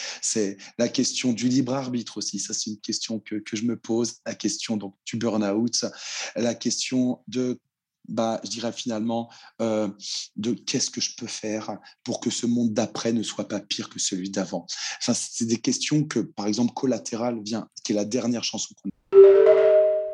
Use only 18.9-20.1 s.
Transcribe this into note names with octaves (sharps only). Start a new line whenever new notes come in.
G4
D5
A4
D#5
D#5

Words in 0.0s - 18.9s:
C'est la question du libre arbitre aussi. Ça, c'est une question que, que, je me pose. La question donc du burn-out, la question de bah, je dirais finalement, euh, de qu'est-ce que je peux faire pour que ce monde d'après ne soit pas pire que celui d'avant. Enfin, c'est des questions que, par exemple, Collatéral vient, qui est la dernière chanson qu'on